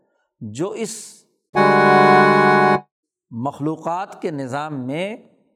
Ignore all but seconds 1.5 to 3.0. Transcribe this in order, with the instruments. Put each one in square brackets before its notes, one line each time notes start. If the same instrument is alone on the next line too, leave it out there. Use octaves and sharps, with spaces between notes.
[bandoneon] D3 G3 G#3 F#4 F#5 G#5